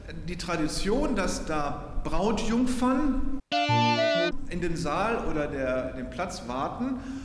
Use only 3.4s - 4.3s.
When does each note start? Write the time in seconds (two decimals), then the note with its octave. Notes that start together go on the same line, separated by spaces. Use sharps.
3.52 D4 F5
3.69 A#2 A5
3.97 E5
4.15 F3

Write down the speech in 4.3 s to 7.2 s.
in den Saal oder der, den Platz warten,